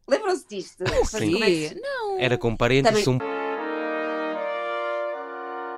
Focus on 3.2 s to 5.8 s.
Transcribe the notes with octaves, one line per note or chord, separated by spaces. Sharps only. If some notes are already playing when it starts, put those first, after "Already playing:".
Already playing: G#3 C#4 F4 A4
G3 A#3 D#4
F4 A#4 D5
C#4 F4 A#4 D5 F#5